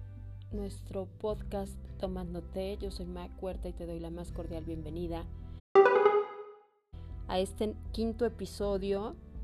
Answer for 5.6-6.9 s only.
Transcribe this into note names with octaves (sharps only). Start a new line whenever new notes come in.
G4
B4
G#4
G#4